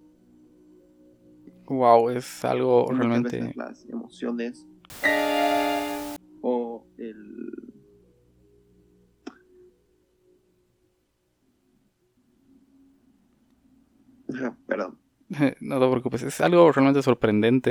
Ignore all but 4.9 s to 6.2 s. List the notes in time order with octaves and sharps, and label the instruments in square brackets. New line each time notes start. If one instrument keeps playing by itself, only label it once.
[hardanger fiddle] D4 G#4 [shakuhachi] D#5 [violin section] F5 [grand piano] A#6 B6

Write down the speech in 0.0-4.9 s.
Wow, es algo realmente. las emociones